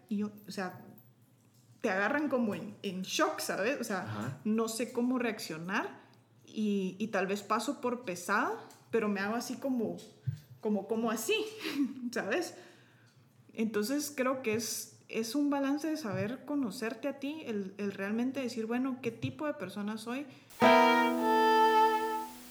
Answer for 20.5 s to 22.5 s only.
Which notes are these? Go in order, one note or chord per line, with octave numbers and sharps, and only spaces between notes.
B3 E4 A#4 G5
A4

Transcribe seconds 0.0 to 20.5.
Y yo, o sea, te agarran como en, en shock, ¿sabes? O sea, Ajá. no sé cómo reaccionar y, y tal vez paso por pesada, pero me hago así como, como, así, ¿sabes? Entonces creo que es, es un balance de saber conocerte a ti, el, el realmente decir, bueno, qué tipo de persona soy,